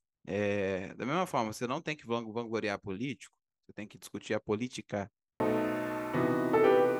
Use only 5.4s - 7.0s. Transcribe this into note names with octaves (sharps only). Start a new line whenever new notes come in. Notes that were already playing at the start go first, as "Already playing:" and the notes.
Already playing: B1 B2 A3 D#4 A4 C5
C3 E3 B3 D#4 F#4
A4
G4 B4